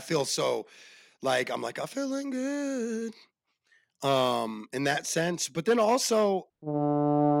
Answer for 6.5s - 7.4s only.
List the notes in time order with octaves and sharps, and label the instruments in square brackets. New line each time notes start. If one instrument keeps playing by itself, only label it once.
[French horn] D3